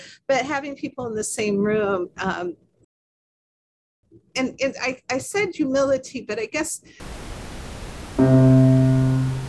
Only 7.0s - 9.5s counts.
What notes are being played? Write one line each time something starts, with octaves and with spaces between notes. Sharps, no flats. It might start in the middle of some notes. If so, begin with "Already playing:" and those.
C3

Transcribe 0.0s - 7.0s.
but having people in the same room um, and, and I, I said humility, but I guess